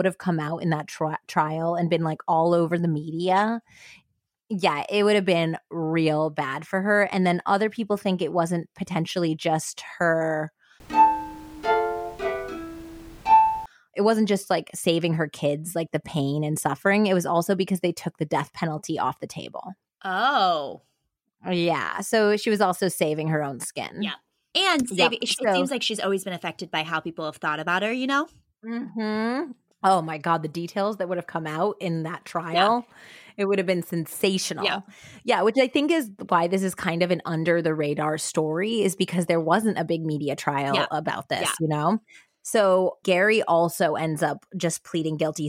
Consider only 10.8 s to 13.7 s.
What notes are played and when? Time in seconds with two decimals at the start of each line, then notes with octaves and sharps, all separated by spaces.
10.90 D#4 C5 A5
11.63 F4 A4 D5 F5
12.19 G4 B4 E5 F#5
12.48 E4
13.25 G5 A5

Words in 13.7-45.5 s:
it wasn't just like saving her kids like the pain and suffering it was also because they took the death penalty off the table oh yeah. So she was also saving her own skin. Yeah. And yep. it so, seems like she's always been affected by how people have thought about her, you know? hmm Oh my God, the details that would have come out in that trial. Yeah. It would have been sensational. Yeah. yeah, which I think is why this is kind of an under the radar story, is because there wasn't a big media trial yeah. about this, you know? So Gary also ends up just pleading guilty.